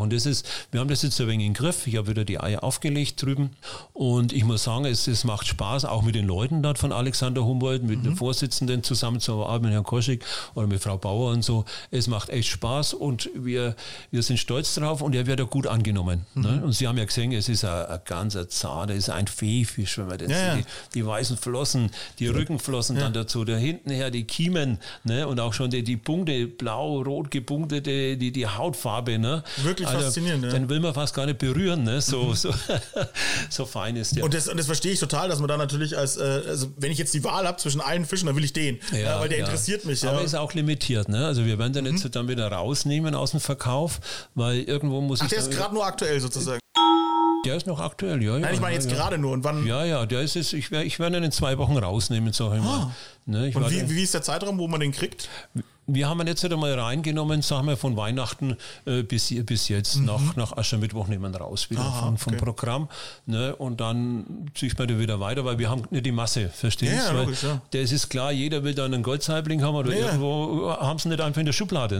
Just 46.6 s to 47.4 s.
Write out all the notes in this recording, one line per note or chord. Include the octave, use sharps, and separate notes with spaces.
E4 G#5 A#5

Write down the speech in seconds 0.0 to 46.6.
Und das ist, wir haben das jetzt ein wenig im Griff. Ich habe wieder die Eier aufgelegt drüben. Und ich muss sagen, es, es macht Spaß, auch mit den Leuten dort von Alexander Humboldt, mit mhm. den Vorsitzenden zusammenzuarbeiten, mit Herrn Koschik oder mit Frau Bauer und so. Es macht echt Spaß und wir, wir sind stolz drauf und er wird auch gut angenommen. Ne? Mhm. Ne? Und Sie haben ja gesehen, es ist ein, ein ganzer Zahn, ist ein Fehfisch, wenn man das ja, sieht. Die, die, weißen Flossen, die Rückenflossen ja. dann dazu, da hinten her die Kiemen ne? und auch schon die, die Punkte, blau-rot gepunktete, die, die Hautfarbe. Ne? Wirklich also, faszinierend. Ja. Den will man fast gar nicht berühren, ne? so, mhm. so, so fein ist der. Und das, und das verstehe ich total, dass man da natürlich als äh, also wenn ich jetzt die Wahl habe zwischen allen Fischen, dann will ich den, ja, ja, weil der ja. interessiert mich. Aber ist auch limitiert, ne? Also wir werden den jetzt mhm. dann wieder rausnehmen aus dem Verkauf, weil irgendwo muss Ach, ich. der ist gerade nur aktuell sozusagen.